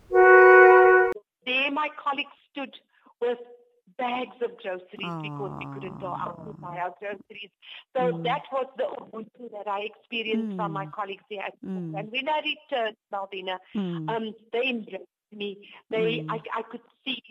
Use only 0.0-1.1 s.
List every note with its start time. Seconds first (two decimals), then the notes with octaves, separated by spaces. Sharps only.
0.11 F#4 A#4 B4